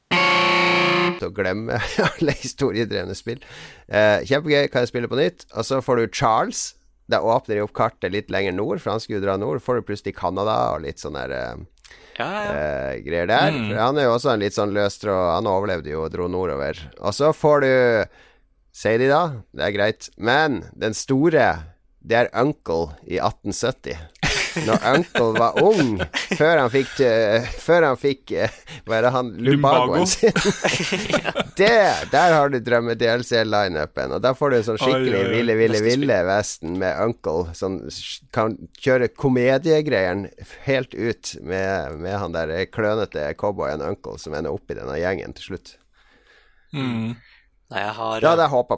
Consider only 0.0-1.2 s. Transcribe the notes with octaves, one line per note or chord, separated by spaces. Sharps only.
F3 C#5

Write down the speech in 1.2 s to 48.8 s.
til å glemme alle historiedrevne spill. Eh, kjempegøy, kan jeg spille på nytt. Og så får du Charles. Da åpner de opp kartet litt lenger nord, for han skulle dra nord. Får du plutselig Canada og litt sånn der eh, Ja, ja, eh, greier der. Mm. For han er jo også en litt sånn løs tråd. Han overlevde jo og dro nordover. Og så får du Sier de da, det er greit. Men den store, det er Uncle i 1870. Når Uncle var ung, før han fikk, eh, før han fikk eh, Hva er det han Lumbago. Lumbagoen sin. det, der har du drømme-DLC-lineupen. Og da får du en sånn skikkelig Oi, ville, ville, ville Vesten med Uncle, som kan kjøre komediegreiene helt ut med, med han der klønete cowboyen Uncle som ender opp i denne gjengen til slutt. Nei, jeg har Det hadde jeg håpa